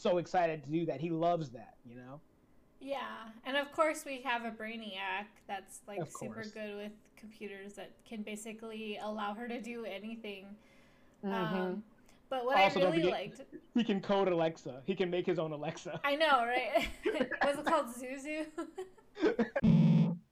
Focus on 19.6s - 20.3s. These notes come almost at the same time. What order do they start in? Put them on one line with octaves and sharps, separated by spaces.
A3 F3 D#3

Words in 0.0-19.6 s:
so excited to do that. He loves that, you know. Yeah, and of course we have a brainiac that's like super good with computers that can basically allow her to do anything. Mm-hmm. Um, but what also, I really liked, he can code Alexa. He can make his own Alexa. I know, right? Was it called Zuzu?